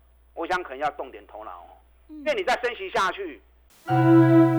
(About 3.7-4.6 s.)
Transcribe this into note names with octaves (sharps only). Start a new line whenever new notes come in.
C3 E4 F#5 F6